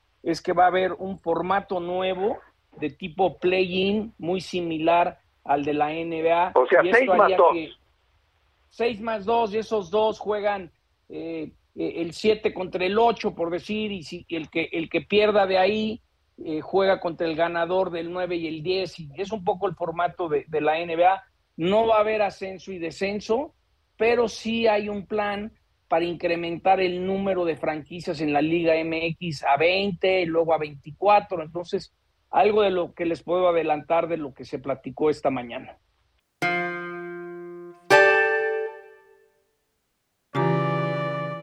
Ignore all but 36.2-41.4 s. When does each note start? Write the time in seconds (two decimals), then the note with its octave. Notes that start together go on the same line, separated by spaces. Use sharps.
36.42 F3
37.90 G4 A4 D5 A5
40.35 C#3 E3 F4 G4 D5 A#5